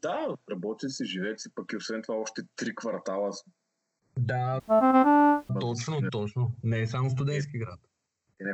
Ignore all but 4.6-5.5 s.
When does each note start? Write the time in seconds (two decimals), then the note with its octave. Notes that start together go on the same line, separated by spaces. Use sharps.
4.70 A3
4.81 C4
4.92 C4
5.04 D4